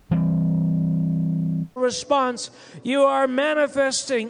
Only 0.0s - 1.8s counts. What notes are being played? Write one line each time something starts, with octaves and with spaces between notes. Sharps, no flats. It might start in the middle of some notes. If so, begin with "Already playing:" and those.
E3 G3 C4